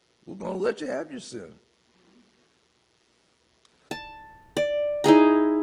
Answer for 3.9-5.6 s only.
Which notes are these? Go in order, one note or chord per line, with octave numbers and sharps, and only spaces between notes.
A5
D5
D#4 E4 G#4 A#5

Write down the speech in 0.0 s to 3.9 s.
we're going to let you have your sin.